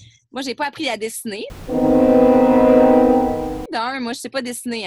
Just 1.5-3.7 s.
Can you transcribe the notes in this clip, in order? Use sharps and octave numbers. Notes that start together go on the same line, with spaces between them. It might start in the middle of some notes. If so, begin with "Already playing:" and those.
D#3 B3 C4 D#4 A4 B4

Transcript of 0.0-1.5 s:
moi, j'ai pas appris à dessiner.